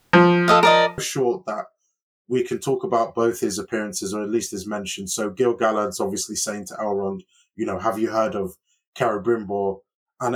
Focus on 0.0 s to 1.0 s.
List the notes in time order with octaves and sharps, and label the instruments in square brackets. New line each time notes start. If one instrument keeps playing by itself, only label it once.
[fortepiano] F3
[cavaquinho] A4 D#5 F5
A#4 D5 D#5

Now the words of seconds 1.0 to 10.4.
short that we can talk about both his appearances, or at least his mention. So Gil Galad's obviously saying to Elrond, you know, have you heard of Celebrimbor? And